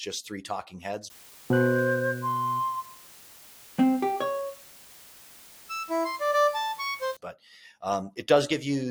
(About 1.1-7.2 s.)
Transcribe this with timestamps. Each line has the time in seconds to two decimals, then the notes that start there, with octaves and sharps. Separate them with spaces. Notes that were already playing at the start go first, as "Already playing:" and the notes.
1.50 B2 C5 F#6
2.23 C6
3.79 C4
4.02 G4
4.20 C#5
5.70 E6
5.90 E4
6.05 C6
6.21 D5
6.34 D5
6.54 A5
6.79 C#6
7.02 C5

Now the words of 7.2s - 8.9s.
but um, it does give you